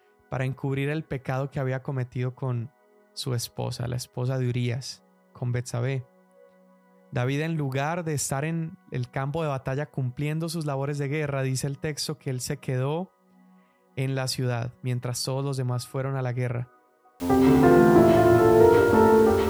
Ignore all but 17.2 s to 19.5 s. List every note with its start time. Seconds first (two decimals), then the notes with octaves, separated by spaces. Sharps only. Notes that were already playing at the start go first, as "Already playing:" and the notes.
Already playing: F2
17.29 C3 G4
17.46 D2
17.62 E3 F4
17.79 A3
17.96 A#1 E4
18.12 A2 F4
18.27 A#1
18.39 A4
18.44 A#1
18.60 G2 A#4
18.77 G2
18.93 A3 A4
19.09 G2
19.26 G4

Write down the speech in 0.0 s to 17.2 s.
para encubrir el pecado que había cometido con su esposa, la esposa de Urias, con Betsabé. David en lugar de estar en el campo de batalla cumpliendo sus labores de guerra, dice el texto que él se quedó en la ciudad mientras todos los demás fueron a la guerra.